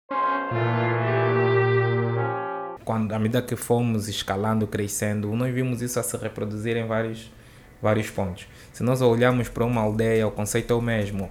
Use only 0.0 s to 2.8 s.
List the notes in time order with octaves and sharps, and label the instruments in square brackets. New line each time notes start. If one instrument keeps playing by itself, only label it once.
[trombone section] B1 C5 [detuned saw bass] C#4
[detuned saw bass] A#2 [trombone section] E3 A3 [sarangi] F4
[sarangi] G4
[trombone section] F3 C#4 G4